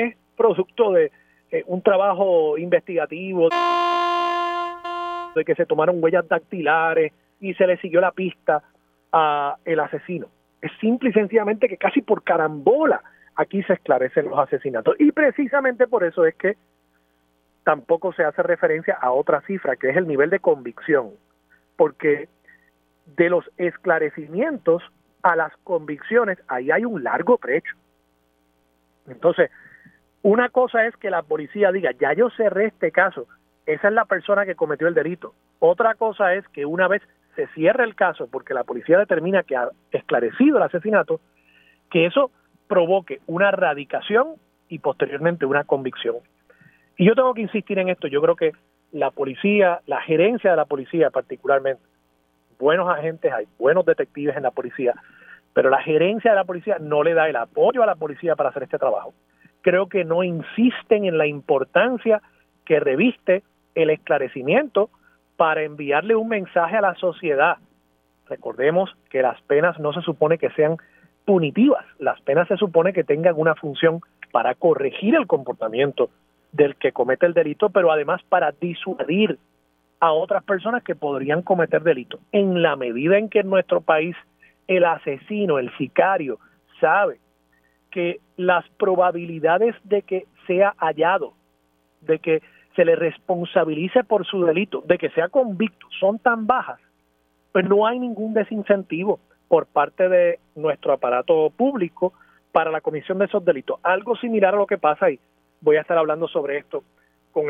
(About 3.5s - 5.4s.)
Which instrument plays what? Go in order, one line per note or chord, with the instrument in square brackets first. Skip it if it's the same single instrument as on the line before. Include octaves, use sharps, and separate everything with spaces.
[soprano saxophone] F4
F4